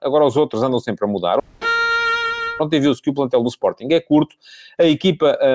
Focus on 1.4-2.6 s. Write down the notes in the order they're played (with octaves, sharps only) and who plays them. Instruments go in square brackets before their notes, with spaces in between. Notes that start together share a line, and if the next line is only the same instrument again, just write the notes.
[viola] A#4